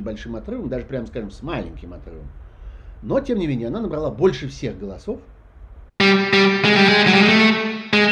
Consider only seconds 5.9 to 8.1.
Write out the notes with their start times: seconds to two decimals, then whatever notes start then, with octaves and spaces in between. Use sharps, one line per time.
6.01 G3
6.33 G3
6.65 G#3
6.76 G3
6.89 G#3
7.07 F#3
7.14 G3
7.22 G#3
7.29 A3
7.93 G#3